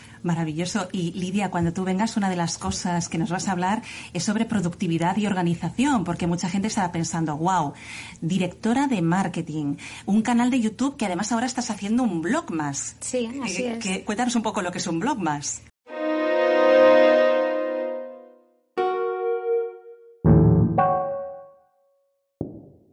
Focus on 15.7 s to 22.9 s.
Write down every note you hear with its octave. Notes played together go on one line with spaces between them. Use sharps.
B3 D#4 F4 C5
F#4 A#4
A#1 D#2 A2
C#5 F#5 G5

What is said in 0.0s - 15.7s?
Maravilloso. Y Lidia, cuando tú vengas, una de las cosas que nos vas a hablar es sobre productividad y organización, porque mucha gente estará pensando, wow, directora de marketing, un canal de YouTube que además ahora estás haciendo un blog más. Sí, así Eh, es. que- cuéntanos un poco lo que es un blog más.